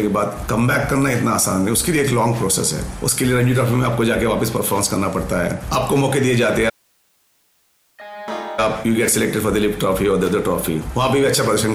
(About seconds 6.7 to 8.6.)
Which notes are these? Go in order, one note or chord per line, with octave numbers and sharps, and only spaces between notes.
D#5 G#5
G3 A3 D#4 F4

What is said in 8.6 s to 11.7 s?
आप you get selected for Dilip trophy और द ट्रॉफी वहाँ पे भी अच्छा प्रदर्शन